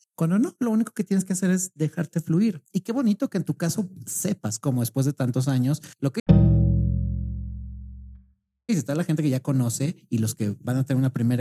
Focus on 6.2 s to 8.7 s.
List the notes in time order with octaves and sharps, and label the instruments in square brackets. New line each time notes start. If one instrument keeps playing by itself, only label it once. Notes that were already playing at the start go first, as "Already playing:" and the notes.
[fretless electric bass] C2 A2 D#3 F#3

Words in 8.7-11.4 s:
dice, está la gente que ya conoce y los que van a tener una primera